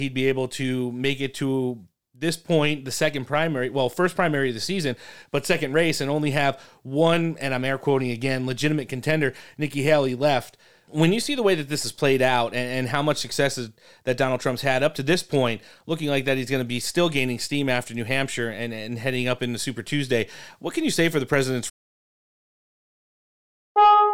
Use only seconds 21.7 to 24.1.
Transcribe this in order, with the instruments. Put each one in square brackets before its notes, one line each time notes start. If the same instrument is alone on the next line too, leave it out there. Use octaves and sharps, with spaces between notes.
[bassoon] G#4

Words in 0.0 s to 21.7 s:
he'd be able to make it to this point, the second primary, well, first primary of the season, but second race, and only have one, and I'm air quoting again, legitimate contender, Nikki Haley left when you see the way that this is played out and, and how much success is, that Donald Trump's had up to this point, looking like that he's going to be still gaining steam after New Hampshire and, and heading up into Super Tuesday, what can you say for the president's